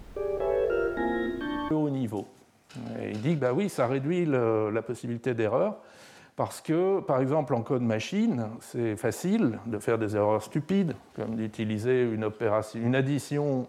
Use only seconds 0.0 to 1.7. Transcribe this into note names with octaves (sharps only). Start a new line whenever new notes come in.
G4 G#4 D5
G4 A4 B4 C#5 E5 G#5
F4 G4 A#4 E5 F6
A#3 C4 E4 F4 G#5 A#6
D4 A5 C#6 G6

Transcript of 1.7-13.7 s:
haut niveau. il dit que bah oui, ça réduit la possibilité d'erreur. Parce que, par exemple, en code machine, c'est facile de faire des erreurs stupides, comme d'utiliser une, addition